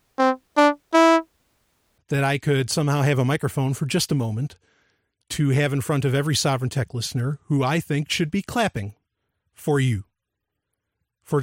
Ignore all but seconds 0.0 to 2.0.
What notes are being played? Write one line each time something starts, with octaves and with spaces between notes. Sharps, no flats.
C4
D4
E4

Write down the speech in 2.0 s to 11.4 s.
that I could somehow have a microphone for just a moment to have in front of every Sovereign Tech listener who I think should be clapping for you for